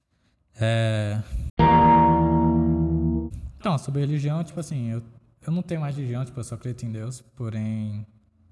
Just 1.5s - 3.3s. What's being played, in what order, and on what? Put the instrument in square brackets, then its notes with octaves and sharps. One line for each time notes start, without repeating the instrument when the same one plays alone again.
[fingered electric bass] D#2 E3 A#3 [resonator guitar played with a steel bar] B2 G3 A#5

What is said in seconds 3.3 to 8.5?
então, sobre religião, tipo assim, eu, eu não tenho mais religião, tipo, eu só acredito em Deus, porém,